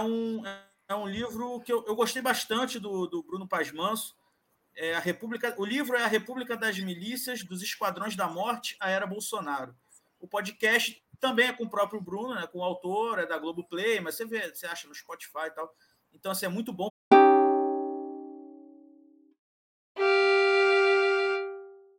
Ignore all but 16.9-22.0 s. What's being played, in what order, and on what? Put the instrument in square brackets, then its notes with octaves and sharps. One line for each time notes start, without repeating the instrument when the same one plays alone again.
[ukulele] C#4 D#4 G4
[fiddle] G4 F5